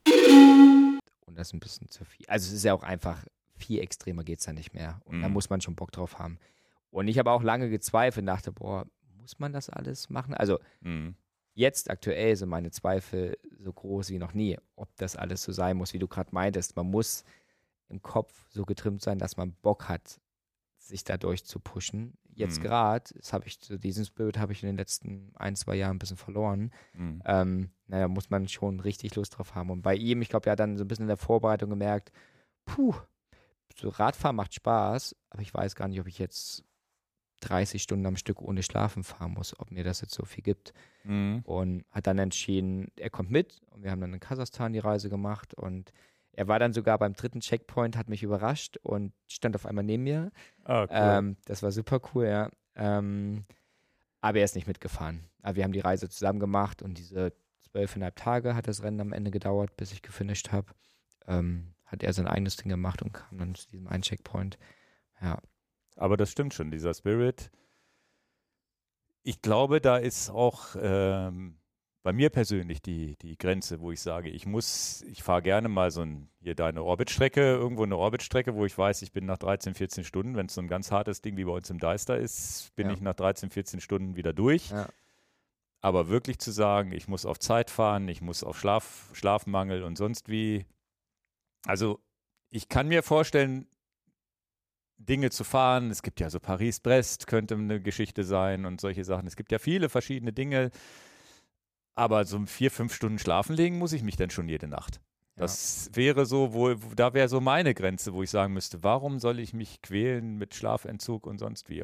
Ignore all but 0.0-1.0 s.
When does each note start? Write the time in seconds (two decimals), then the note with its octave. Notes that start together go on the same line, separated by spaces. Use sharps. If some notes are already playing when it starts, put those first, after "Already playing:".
0.06 D#4
0.12 B4
0.17 F#4
0.22 B4
0.28 C#4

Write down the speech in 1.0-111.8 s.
und das ein bisschen zu viel. Also es ist ja auch einfach, viel extremer geht es da nicht mehr. Und da Mhm. muss man schon Bock drauf haben. Und ich habe auch lange gezweifelt und dachte, boah, muss man das alles machen? Also Mhm. jetzt aktuell sind meine Zweifel so groß wie noch nie, ob das alles so sein muss, wie du gerade meintest. Man muss im Kopf so getrimmt sein, dass man Bock hat, sich dadurch zu pushen. Jetzt Mhm. gerade, das habe ich, so diesen Spirit habe ich in den letzten ein, zwei Jahren ein bisschen verloren. Mhm. Ähm, naja, muss man schon richtig Lust drauf haben. Und bei ihm, ich glaube, er hat dann so ein bisschen in der Vorbereitung gemerkt, puh, so Radfahren macht Spaß, aber ich weiß gar nicht, ob ich jetzt 30 Stunden am Stück ohne Schlafen fahren muss, ob mir das jetzt so viel gibt Mhm. und hat dann entschieden, er kommt mit und wir haben dann in Kasachstan die Reise gemacht und er war dann sogar beim dritten Checkpoint, hat mich überrascht und stand auf einmal neben mir. Ah, cool. Ähm, das war super cool, ja. Ähm, aber er ist nicht mitgefahren. Aber wir haben die Reise zusammen gemacht und diese zwölfeinhalb Tage hat das Rennen am Ende gedauert, bis ich gefinisht habe. Ähm, hat er sein eigenes Ding gemacht und kam dann zu diesem einen Checkpoint. Ja, Aber das stimmt schon, dieser Spirit. Ich glaube, da ist auch ähm, bei mir persönlich die, die Grenze, wo ich sage, ich muss, ich fahre gerne mal so ein, hier deine Orbitstrecke, irgendwo eine Orbitstrecke, wo ich weiß, ich bin nach 13, 14 Stunden, wenn es so ein ganz hartes Ding wie bei uns im Deister ist, bin Ja. ich nach 13, 14 Stunden wieder durch. ja, Aber wirklich zu sagen, ich muss auf Zeit fahren, ich muss auf Schlaf, Schlafmangel und sonst wie. Also ich kann mir vorstellen, Dinge zu fahren. Es gibt ja so Paris-Brest könnte eine Geschichte sein und solche Sachen. Es gibt ja viele verschiedene Dinge. Aber so vier, fünf Stunden schlafen legen muss ich mich dann schon jede Nacht. Das wäre so, wo, da wäre so meine Grenze, wo ich sagen müsste, warum soll ich mich quälen mit Schlafentzug und sonst wie?